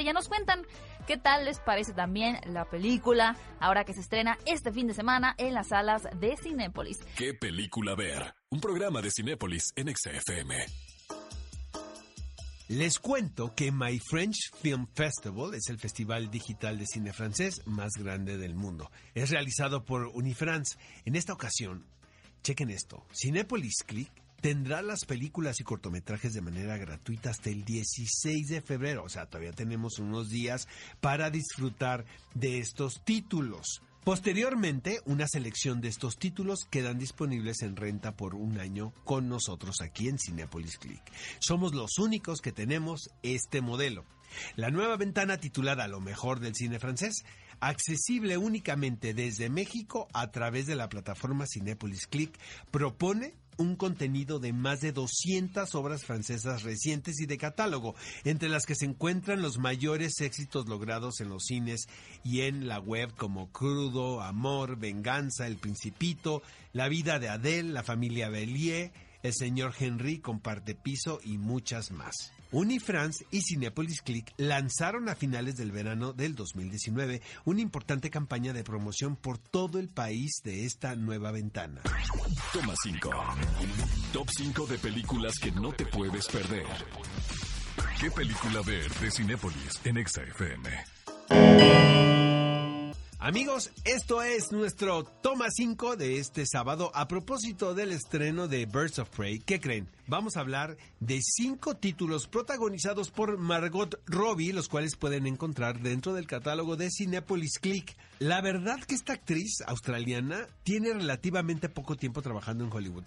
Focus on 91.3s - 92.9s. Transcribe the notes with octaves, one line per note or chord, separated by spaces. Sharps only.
E2 G#2
D3 B5